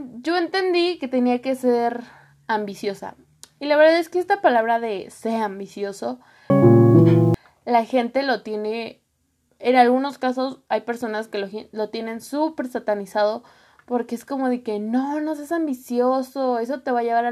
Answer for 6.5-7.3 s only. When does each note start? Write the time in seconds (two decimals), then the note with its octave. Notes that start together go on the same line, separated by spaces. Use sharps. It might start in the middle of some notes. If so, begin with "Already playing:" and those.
Already playing: C#3 G3 C#5
6.62 A#2
6.94 E3